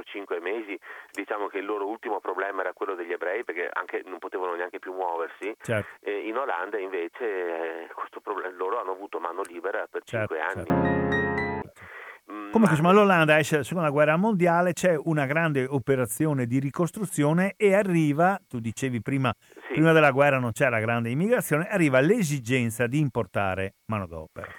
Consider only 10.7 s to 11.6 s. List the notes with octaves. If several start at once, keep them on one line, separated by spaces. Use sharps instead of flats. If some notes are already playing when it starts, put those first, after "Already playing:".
Already playing: F2 C#3 F3 G#3
A#6
A#6
B6